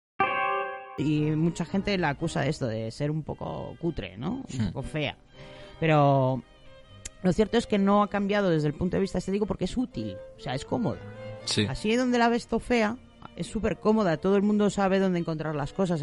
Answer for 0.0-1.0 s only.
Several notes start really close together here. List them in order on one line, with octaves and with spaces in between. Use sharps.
G4 C5 C#5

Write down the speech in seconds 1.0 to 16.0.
y mucha gente la acusa de esto, de ser un poco cutre, ¿no? Un poco fea. Pero lo cierto es que no ha cambiado desde el punto de vista estético porque es útil, o sea, es cómoda. Sí. Así donde la ves fea, es súper cómoda, todo el mundo sabe dónde encontrar las cosas.